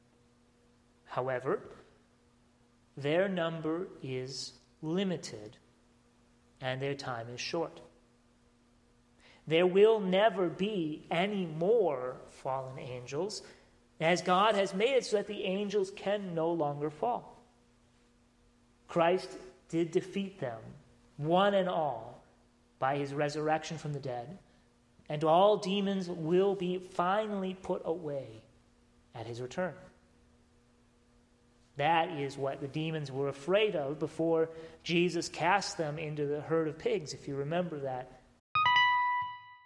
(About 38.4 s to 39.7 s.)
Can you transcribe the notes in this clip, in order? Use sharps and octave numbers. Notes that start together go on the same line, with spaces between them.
D#6
B5
B5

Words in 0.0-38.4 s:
However, their number is limited and their time is short. There will never be any more fallen angels, as God has made it so that the angels can no longer fall. Christ did defeat them, one and all, by his resurrection from the dead, and all demons will be finally put away at his return. That is what the demons were afraid of before Jesus cast them into the herd of pigs, if you remember that